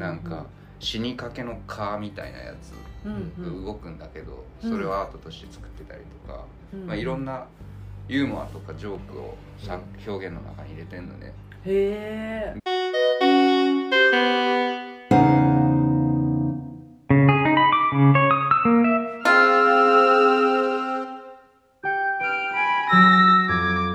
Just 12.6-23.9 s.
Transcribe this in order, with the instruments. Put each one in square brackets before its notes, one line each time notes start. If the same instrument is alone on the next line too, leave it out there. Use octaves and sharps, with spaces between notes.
[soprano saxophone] F#4
[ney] B4 [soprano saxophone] D#5
[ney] C#4 [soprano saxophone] F#4
[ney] G4 [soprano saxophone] C5
[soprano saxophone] B3
[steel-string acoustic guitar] E2 C#3 D#4 C5 F5 F#5
[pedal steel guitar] C#3
G#4
D#4
B5
D6
C#3
C#5
D#6
E6
A#3
E5
[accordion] C4 [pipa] F4 [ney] G#4 [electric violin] E6 F6
[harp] G4 G5 C#7 [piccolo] G6
[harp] B4 [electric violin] G5 F6 [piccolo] D7
[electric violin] G#5 B5 [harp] C6
[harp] F#3 D7 [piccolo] E6 [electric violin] A#6
[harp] F2 [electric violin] D6 [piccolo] G#6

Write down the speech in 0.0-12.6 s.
なんか死にかけの蚊みたいなやつ動くんだけど、うん。それをアートとして作ってたりとか、うん。まあ、いろんなユーモアとかジョークを表現の中に入れてんのねへえ。